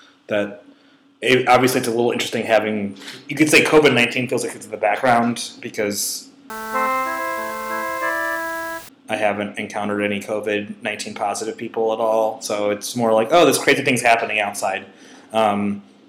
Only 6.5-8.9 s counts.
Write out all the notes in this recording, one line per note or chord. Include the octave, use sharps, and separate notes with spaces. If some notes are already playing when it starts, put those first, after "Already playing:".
Already playing: A3
C4 C5
E4
A3
E4
E4 D5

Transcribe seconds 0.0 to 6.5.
That it, obviously it's a little interesting having you could say COVID nineteen feels like it's in the background because